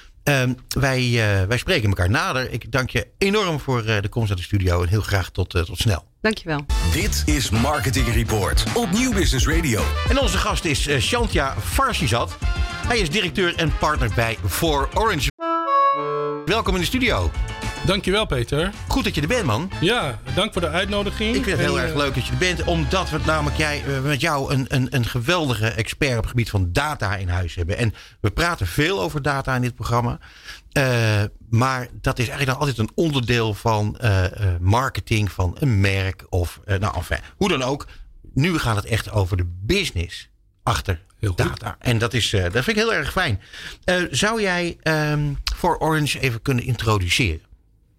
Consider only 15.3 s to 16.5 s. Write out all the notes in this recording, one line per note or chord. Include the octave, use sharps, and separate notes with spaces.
E4
C#5
D3